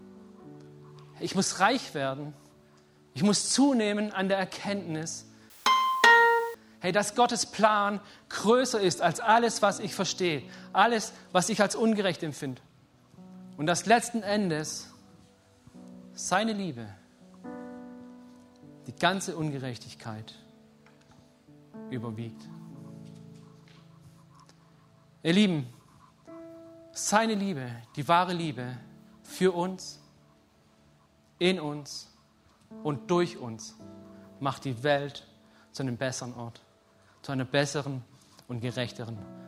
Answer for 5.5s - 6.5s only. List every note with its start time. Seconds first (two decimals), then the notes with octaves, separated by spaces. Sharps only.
5.66 C6
6.04 A#4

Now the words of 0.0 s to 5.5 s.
Ich muss reich werden. Ich muss zunehmen an der Erkenntnis,